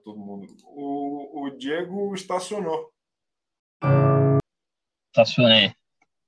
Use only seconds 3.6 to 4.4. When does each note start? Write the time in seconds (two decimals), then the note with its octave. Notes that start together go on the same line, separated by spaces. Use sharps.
3.82 A1 G#2 C#3 D6 E7